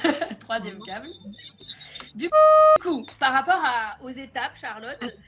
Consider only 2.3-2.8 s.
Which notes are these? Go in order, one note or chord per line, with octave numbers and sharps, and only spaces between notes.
D#5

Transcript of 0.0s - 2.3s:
Troisième câble. Du